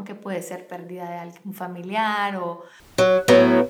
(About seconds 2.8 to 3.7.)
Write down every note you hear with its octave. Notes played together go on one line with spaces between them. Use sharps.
F#3
A2 F#3 B3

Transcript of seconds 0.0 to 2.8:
Que puede ser pérdida de algún familiar o